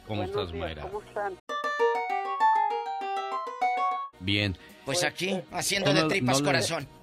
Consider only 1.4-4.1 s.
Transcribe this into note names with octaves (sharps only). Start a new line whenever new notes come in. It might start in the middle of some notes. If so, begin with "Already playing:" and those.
D5
D5
A#4
F#5
G4
C#5
A5
G#4
A#4
G5
G4
E5
C6
B4
F#5
C#5
C#5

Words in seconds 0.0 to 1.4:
¿Cómo Buenos estás, días, Mayra? ¿Cómo están?